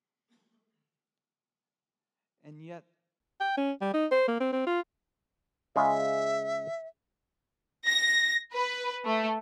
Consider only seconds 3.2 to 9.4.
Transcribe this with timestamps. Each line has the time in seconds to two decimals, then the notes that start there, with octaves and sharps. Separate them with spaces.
3.40 G5
3.57 C#4
3.81 G3
3.94 D#4
4.12 C5
4.28 A#3
4.40 C4
4.53 C4
4.67 F4
5.76 C#3 G#3 F4 E5
7.87 A#6
8.54 B4
9.05 A3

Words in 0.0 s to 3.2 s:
And yet,